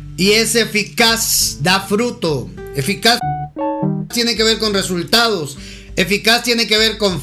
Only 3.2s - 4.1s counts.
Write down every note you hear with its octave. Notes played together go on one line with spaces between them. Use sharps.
C#2 D3 F#5
D#4 C#5 A5
D#3 G3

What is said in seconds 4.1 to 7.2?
tiene que ver con resultados. Eficaz tiene que ver con